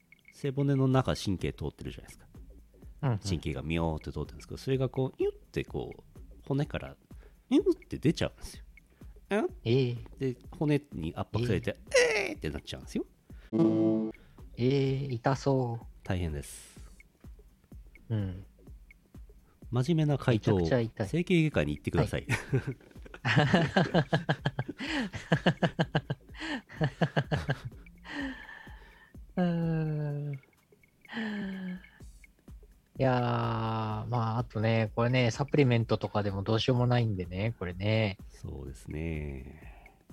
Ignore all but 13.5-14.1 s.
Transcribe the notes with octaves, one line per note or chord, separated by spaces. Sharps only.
A2
E3
A2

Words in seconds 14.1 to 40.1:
ええ痛そ大変です。う。うん。真面目な回答めちゃくちゃ痛い整形外科に行ってください。うーん。いやー、まあ、あとね、これね、サプリメントとかでもどうしようもないんでね、これね。そうですね。